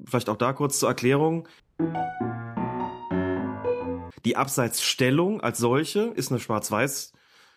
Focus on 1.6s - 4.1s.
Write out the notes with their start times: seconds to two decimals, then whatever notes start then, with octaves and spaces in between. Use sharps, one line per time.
1.79 E3
1.95 F#5
2.20 A#2
2.57 B1
2.80 A#5
3.11 F#2
3.36 G#1
3.64 B4
3.80 F2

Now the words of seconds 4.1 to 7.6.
Die Abseitsstellung als solche ist eine Schwarz-Weiß